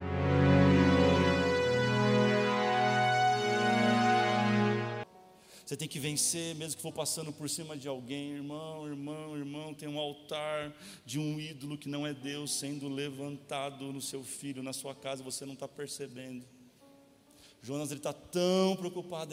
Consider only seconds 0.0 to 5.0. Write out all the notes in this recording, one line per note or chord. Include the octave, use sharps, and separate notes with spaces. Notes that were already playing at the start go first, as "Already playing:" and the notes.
Already playing: F2 C#3 F#3
B4
B4
B2 G#3
F#5
A#2 G#3
G#5